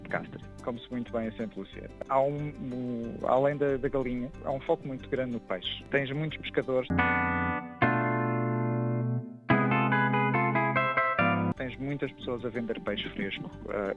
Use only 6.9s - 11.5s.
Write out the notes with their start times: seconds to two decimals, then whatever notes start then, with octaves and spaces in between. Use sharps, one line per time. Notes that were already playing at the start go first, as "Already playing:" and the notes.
Already playing: F2 D3 G#3
6.99 B3 D4
7.82 B2 A3 D4 F4
9.50 C3 G#3 B3 E4 G#4
9.71 F4 A4
9.92 G#4 B4
10.13 G#4 B4
10.34 F4 A4
10.55 E4 G#4
10.76 C5 E5
10.97 C5 E5
11.19 G#2 F3 B3 D5 F5